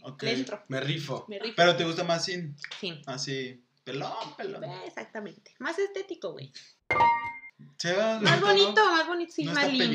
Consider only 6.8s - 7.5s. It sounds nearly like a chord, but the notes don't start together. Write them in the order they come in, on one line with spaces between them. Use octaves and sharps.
C7 D6 A#5